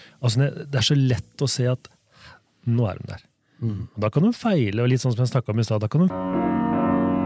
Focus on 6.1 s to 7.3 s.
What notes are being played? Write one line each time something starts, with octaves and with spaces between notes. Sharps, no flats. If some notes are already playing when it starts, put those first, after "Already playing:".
Already playing: F#2
D#3 A#3 F4
F#2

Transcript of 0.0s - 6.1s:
altså, Det er så lett å se at nå er de der. Mm. Da kan de feile, og litt sånn som jeg om i stad, da kan de